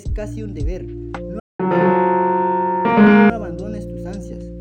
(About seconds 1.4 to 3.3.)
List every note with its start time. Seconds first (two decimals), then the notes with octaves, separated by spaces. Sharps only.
1.59 F#3
1.71 F3
1.81 F#3
2.85 A#3
2.97 G#3
3.07 A#3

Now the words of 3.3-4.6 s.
abandones tus ansias